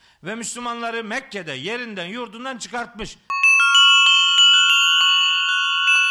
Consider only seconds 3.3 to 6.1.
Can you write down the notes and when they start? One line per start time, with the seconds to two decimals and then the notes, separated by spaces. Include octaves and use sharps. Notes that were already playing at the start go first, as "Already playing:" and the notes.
Already playing: C#6
3.43 E7
3.60 F6
3.75 F#7
4.06 C#6 G7
4.38 F#7
4.54 F#6
4.70 F7
5.01 C#6
5.49 F#6
5.87 E7
5.95 C#6